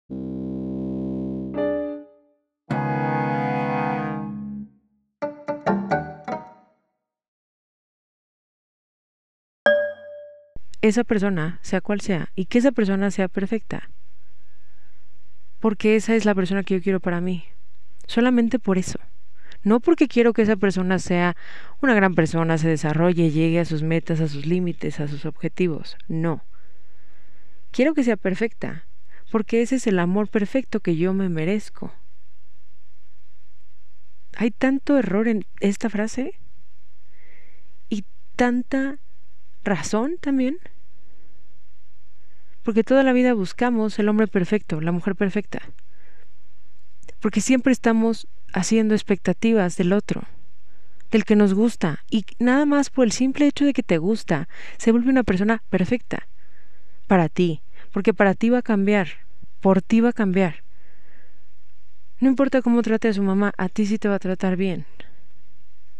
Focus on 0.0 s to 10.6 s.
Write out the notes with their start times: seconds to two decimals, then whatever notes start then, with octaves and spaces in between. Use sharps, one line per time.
0.11 C2
1.54 D4 G#4 D5
2.71 C#2 D#3 B3 F5 F#5 G#5
5.22 D4
5.48 D4
5.67 C2 F2 A#3 F4 G5 A5
5.91 D#2 D4 F#5 G5
6.28 B3 D#4
9.66 D5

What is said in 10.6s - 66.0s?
esa persona, sea cual sea, y que esa persona sea perfecta? Porque esa es la persona que yo quiero para mí. Solamente por eso. No porque quiero que esa persona sea una gran persona, se desarrolle, llegue a sus metas, a sus límites, a sus objetivos. No. Quiero que sea perfecta, porque ese es el amor perfecto que yo me merezco. Hay tanto error en esta frase y tanta razón también. Porque toda la vida buscamos el hombre perfecto, la mujer perfecta. Porque siempre estamos haciendo expectativas del otro, del que nos gusta, y nada más por el simple hecho de que te gusta, se vuelve una persona perfecta para ti, porque para ti va a cambiar, por ti va a cambiar. No importa cómo trate a su mamá, a ti sí te va a tratar bien.